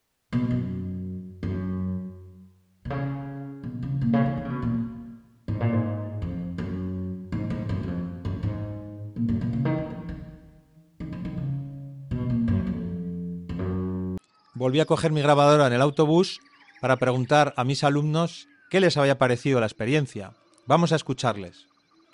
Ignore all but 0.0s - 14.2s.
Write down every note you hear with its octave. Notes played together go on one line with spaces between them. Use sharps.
B2
F#2
F#2
B2
C#3
B2
C#3
A#2
C#3
D#3
D#3
C#3
B2
A#2
G#2
A#2
G#2
F2
F#2
G#2
G#2
F#2
F#2
F2
F#2
G#2
A#2
F#2
A#2
C#3
D#3
D#3
F3
D#3
D#3
F3
D#3
C#3
B2
A#2
F#2
F2
F2
F#2